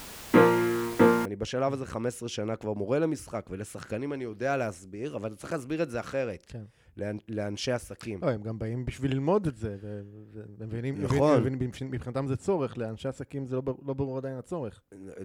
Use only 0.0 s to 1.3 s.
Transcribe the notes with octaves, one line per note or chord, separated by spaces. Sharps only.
A#2 F3 A#3
A#2 F3 A#3